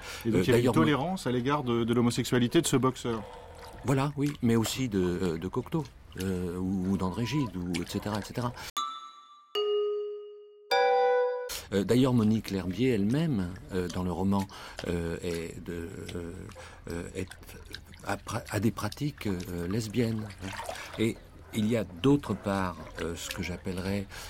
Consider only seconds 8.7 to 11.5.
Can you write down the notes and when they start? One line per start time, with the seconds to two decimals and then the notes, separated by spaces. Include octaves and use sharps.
8.77 D6 E6
9.55 G#4
10.71 B4 C#5 G5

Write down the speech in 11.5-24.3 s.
Euh, D'ailleurs, Monique L'Herbier elle-même, euh, dans le roman, est a, des pratiques lesbiennes. Hein. Et il y a d'autre part ce que j'appellerais,